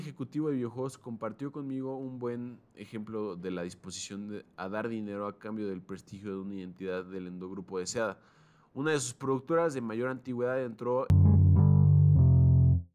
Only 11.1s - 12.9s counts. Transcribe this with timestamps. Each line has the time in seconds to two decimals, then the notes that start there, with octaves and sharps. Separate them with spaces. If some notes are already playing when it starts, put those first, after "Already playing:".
Already playing: F#2 D3
11.25 G#3
11.55 G2 D3 G3
12.16 F2 C3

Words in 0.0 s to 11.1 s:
ejecutivo de videojuegos compartió conmigo un buen ejemplo de la disposición a dar dinero a cambio del prestigio de una identidad del endogrupo deseada. Una de sus productoras de mayor antigüedad entró